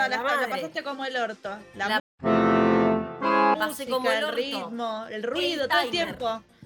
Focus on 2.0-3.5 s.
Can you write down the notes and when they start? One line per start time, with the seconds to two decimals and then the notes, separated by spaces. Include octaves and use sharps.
2.22 E2 C3 F3 A3
3.22 G#3 C#4 E4 G#4 C5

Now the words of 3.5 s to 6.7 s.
música, como el, ritmo, el ruido, todo el tiempo.